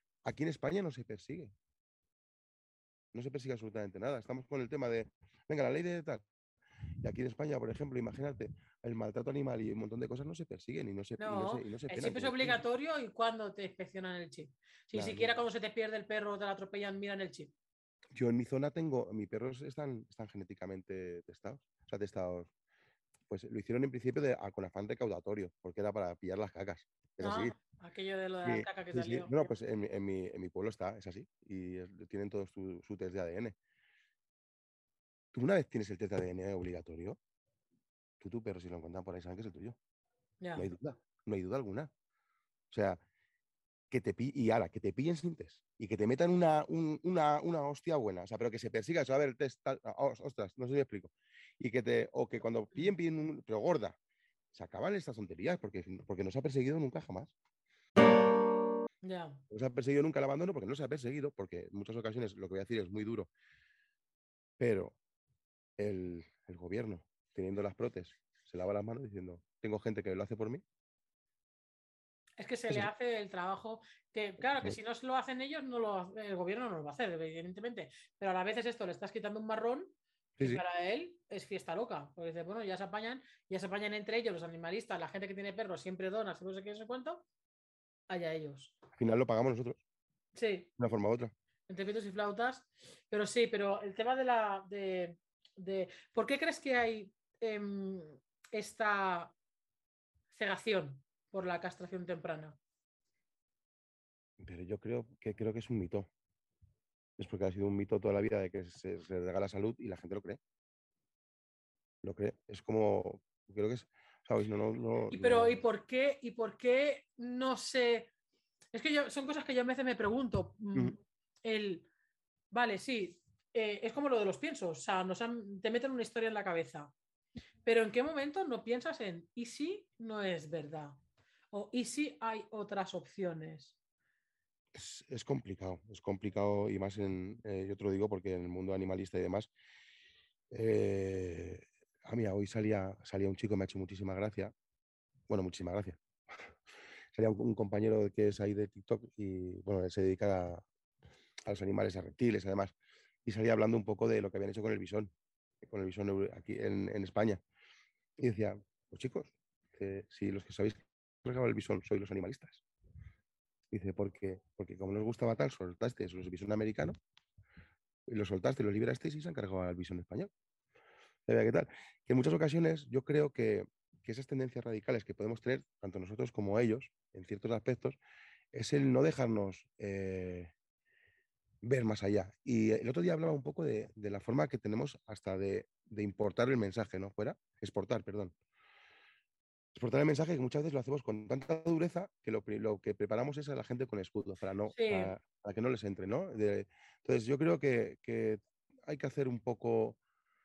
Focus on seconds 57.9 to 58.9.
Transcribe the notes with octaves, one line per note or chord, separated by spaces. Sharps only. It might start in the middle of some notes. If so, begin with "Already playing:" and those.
G3 A#3 D4 C#5